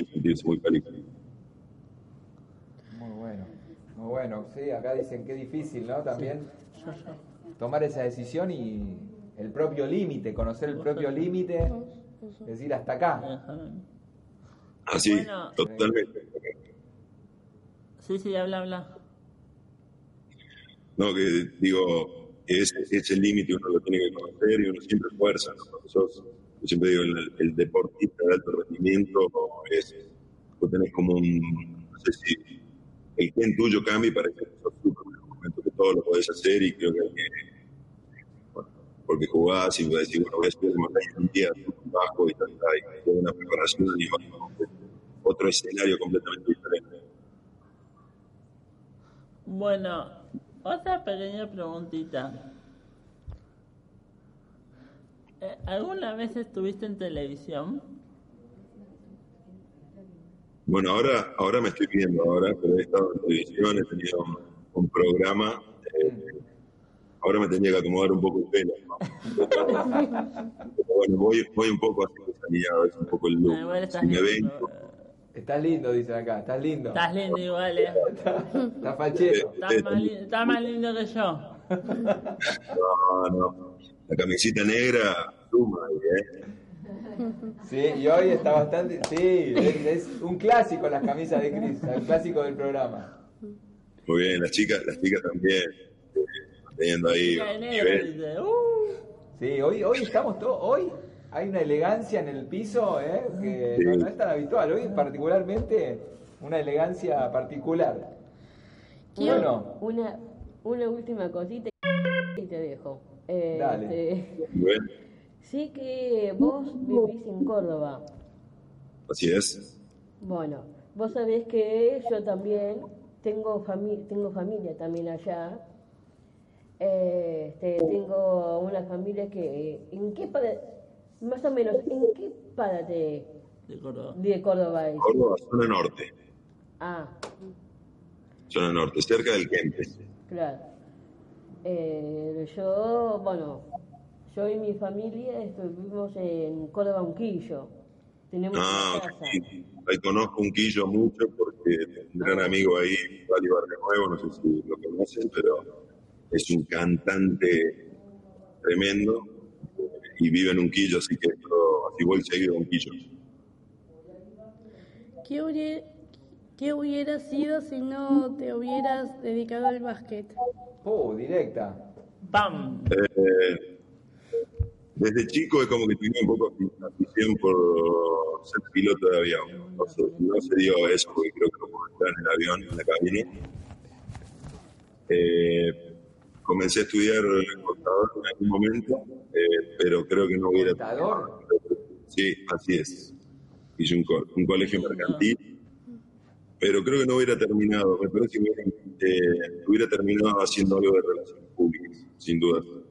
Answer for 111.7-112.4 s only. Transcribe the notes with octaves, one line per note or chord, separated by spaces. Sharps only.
F3 C#5
C5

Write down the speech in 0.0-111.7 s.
y sentirse muy feliz. Muy bueno, muy bueno. Sí, acá dicen que difícil, ¿no? También tomar esa decisión y el propio límite, conocer el propio límite, decir hasta acá. Así, Bueno. totalmente. Sí, sí, habla, habla. No, que digo, que ese, ese límite uno lo tiene que conocer y uno siempre fuerza, ¿no? Sos- yo siempre digo, el, el deportista de alto rendimiento es, vos tenés como un, no sé si el gen tuyo cambia para que momento que todo lo podés hacer y creo que, bueno, porque jugás y decir, bueno, voy a en un día bajo y tal, y una preparación y otro escenario completamente diferente. Bueno, otra pequeña preguntita. Eh, ¿Alguna vez estuviste en televisión? Bueno, ahora, ahora me estoy viendo, ahora, pero he estado en televisión, he tenido un, un programa. eh, ahora me tenía que acomodar un poco el pelo. ¿no? Pero bueno, voy, voy un poco así que salía a veces un poco el look. Ah, Si me ven, lindo. Estás lindo, dicen acá, estás lindo. Estás lindo igual, eh. Estás fachero. Estás más, li- estás más lindo que yo. no, no. La camisita negra suma ahí, ¿eh? Sí, y hoy está bastante. Sí, es, es un clásico las camisas de Cris, el clásico del programa. Muy bien, las chicas, las chicas también, eh, teniendo ahí nivel. Uh. Sí, hoy, hoy estamos todos. Hoy hay una elegancia en el piso ¿eh? que Sí. no, no es tan habitual. Hoy, particularmente, una elegancia particular. Bueno, Una, una última cosita